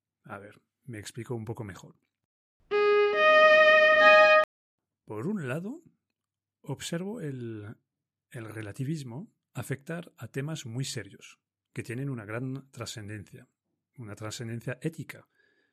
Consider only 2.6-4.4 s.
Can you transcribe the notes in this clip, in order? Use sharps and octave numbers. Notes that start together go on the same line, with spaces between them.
G#4
D#5
D#5 G#5